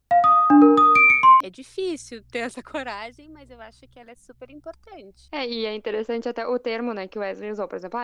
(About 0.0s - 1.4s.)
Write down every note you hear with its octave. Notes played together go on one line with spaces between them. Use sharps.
F5
D#6
D4
A#4
D#6
D7
C#7
C6